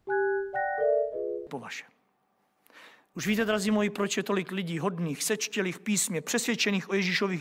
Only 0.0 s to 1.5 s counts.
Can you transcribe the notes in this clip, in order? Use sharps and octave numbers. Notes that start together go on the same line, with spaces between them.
G4 G#5 F#6 G#6
D5 F#5 G5 F#6 A#6
A4 A#4 D5 E5
F4 G#4 B4 D#5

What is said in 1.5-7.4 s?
po vašem. Už víte, drazí moji, proč je tolik lidí hodných, sečtělých písmě, přesvědčených o Ježíšových